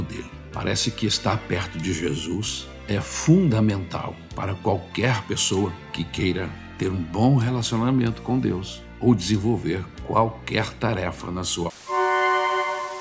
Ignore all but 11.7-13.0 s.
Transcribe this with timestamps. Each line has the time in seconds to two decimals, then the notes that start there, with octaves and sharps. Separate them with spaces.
11.88 F#4 D5 A#5 C6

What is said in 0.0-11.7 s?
dele. Parece que estar perto de Jesus é fundamental para qualquer pessoa que queira ter um bom relacionamento com Deus ou desenvolver qualquer tarefa na sua